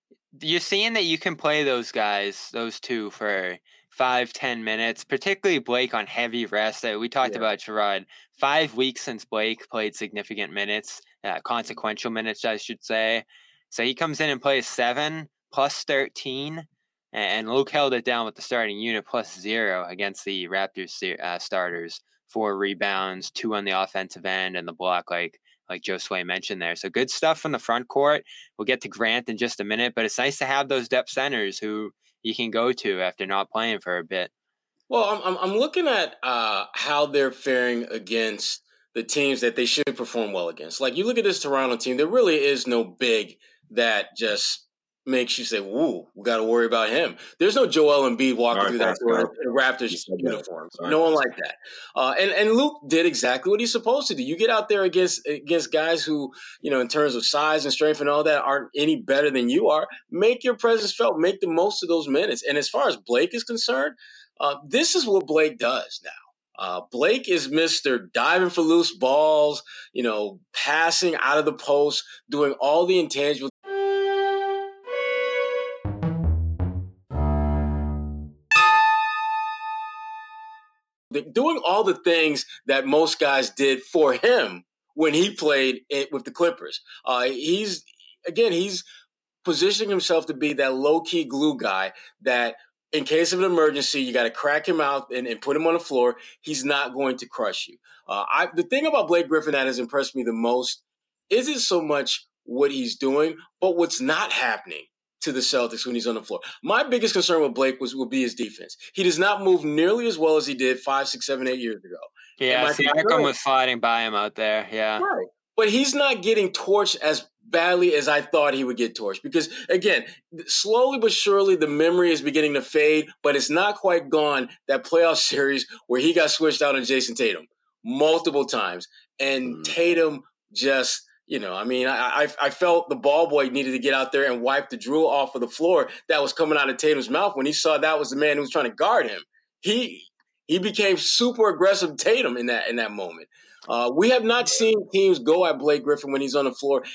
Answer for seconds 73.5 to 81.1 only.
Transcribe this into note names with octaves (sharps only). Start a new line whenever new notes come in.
G4 G5
B4 C#5
G#2
E3
E2
F#2
D2
A5 D#6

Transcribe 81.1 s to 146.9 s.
doing all the things that most guys did for him when he played it with the Clippers. Uh, he's, again, he's positioning himself to be that low key glue guy that in case of an emergency, you got to crack him out and, and, put him on the floor. He's not going to crush you. Uh, I, the thing about Blake Griffin that has impressed me the most isn't so much what he's doing, but what's not happening to the Celtics when he's on the floor. My biggest concern with Blake was will be his defense. He does not move nearly as well as he did five, six, seven, eight years ago. Yeah, Siakam was fighting by him out there. Yeah. Right. but he's not getting torched as badly as I thought he would get torched. Because again, slowly but surely the memory is beginning to fade, but it's not quite gone. That playoff series where he got switched out on Jayson Tatum multiple times, and mm. Tatum just. You know, I mean, I, I felt the ball boy needed to get out there and wipe the drool off of the floor that was coming out of Tatum's mouth when he saw that was the man who was trying to guard him. He he became super aggressive Tatum in that in that moment. Uh, we have not seen teams go at Blake Griffin when he's on the floor,